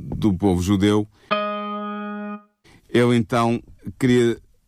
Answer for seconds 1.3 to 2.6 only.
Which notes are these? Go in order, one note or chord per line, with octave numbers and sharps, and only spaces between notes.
G#3 D#5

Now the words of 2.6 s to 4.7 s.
ele então queria